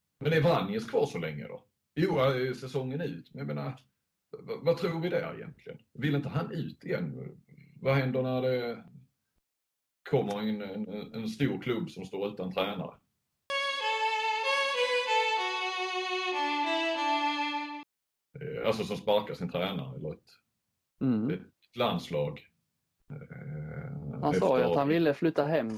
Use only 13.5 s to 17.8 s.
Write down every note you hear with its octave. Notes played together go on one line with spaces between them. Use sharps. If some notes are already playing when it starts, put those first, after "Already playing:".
Already playing: C#5
A4
C#5
B4
A4
F#4
D4
E4
D4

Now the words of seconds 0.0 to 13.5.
Men är Vranjes kvar så länge då? Jo, eh, säsongen ut. Men jag menar, vad, vad tror vi där egentligen? Vill inte han ut igen? Vad händer när det kommer en, en, en stor klubb som står utan tränare?